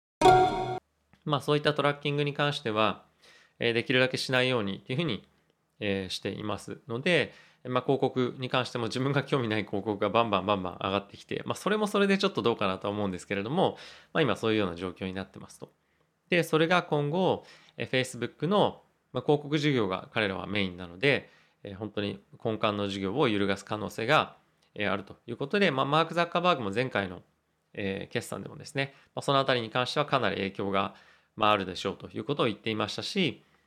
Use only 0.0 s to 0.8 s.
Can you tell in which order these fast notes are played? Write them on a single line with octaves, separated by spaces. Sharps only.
D#4 F#4 F5